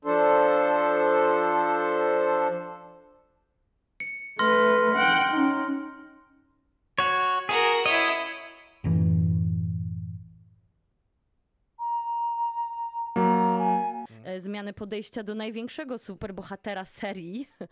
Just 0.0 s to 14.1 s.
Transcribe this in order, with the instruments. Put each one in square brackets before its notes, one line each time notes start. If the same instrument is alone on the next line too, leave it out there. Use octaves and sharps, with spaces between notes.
[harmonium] F3 D4 A4 C5
[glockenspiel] C#7
[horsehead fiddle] A3 B4 [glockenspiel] C6 F6 A#6
[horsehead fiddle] F#5 G5
C#4 D#4
[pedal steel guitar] F#4 C#5
[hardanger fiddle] F#4 A#4 [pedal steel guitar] G#4
[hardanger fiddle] E4 C#5 [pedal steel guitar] D#5
[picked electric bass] A1 F#2 E3
[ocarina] A#5
[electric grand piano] F#3 A#3 [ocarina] A#5
[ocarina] G#5